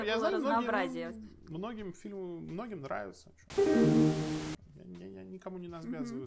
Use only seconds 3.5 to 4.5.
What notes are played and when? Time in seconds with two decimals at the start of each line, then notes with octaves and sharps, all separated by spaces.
3.58 G4
3.66 D#4
3.75 A#3
3.83 D#3